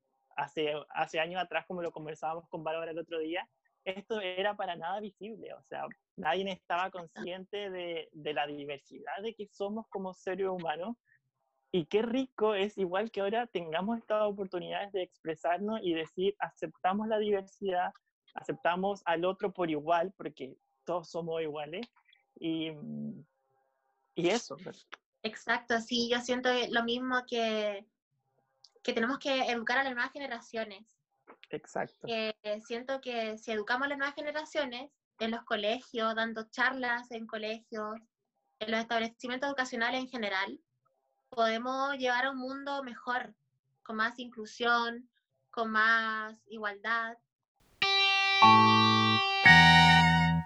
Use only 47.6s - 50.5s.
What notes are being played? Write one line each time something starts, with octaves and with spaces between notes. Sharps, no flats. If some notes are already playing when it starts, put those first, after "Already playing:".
G4
A2 G5 A5 C#6
B1 E2 F#5 A#5 G#6 A#6 C#7